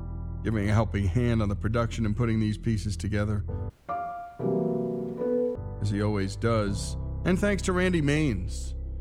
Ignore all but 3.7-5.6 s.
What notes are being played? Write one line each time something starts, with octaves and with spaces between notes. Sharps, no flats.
F5 D6
C2 E3 F#3 G3 A#3
B3 A4 B4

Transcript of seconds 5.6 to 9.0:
as he always does. And thanks to Randy Mains